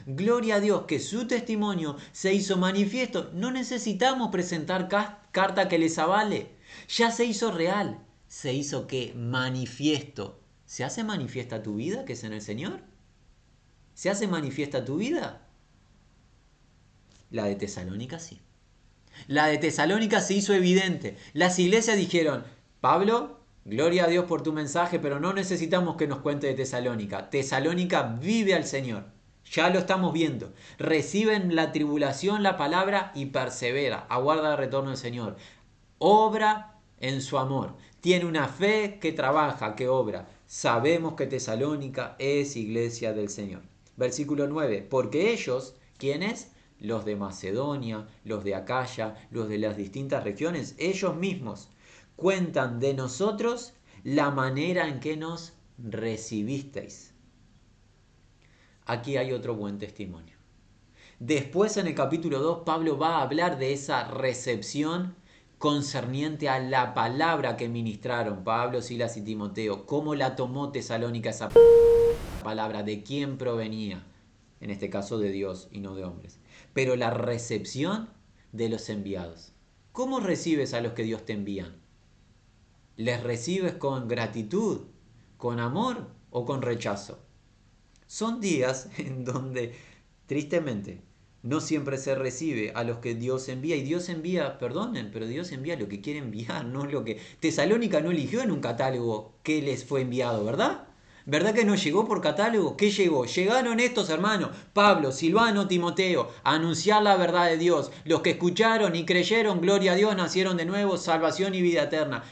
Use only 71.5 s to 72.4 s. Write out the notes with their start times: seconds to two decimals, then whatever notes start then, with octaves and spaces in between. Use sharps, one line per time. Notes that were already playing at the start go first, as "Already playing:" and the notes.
71.56 A#4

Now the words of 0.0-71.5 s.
Gloria a Dios que su testimonio se hizo manifiesto. No necesitamos presentar carta que les avale. Ya se hizo real. Se hizo que manifiesto. ¿Se hace manifiesta tu vida que es en el Señor? ¿Se hace manifiesta tu vida? La de Tesalónica sí. La de Tesalónica se hizo evidente. Las iglesias dijeron, Pablo, gloria a Dios por tu mensaje, pero no necesitamos que nos cuente de Tesalónica. Tesalónica vive al Señor. Ya lo estamos viendo. Reciben la tribulación, la palabra y persevera. Aguarda el retorno del Señor. Obra en su amor. Tiene una fe que trabaja, que obra. Sabemos que Tesalónica es iglesia del Señor. Versículo 9. Porque ellos, ¿quiénes? Los de Macedonia, los de Acaya, los de las distintas regiones, ellos mismos cuentan de nosotros la manera en que nos recibisteis. Aquí hay otro buen testimonio. Después en el capítulo 2 Pablo va a hablar de esa recepción concerniente a la palabra que ministraron Pablo, Silas y Timoteo, cómo la tomó Tesalónica esa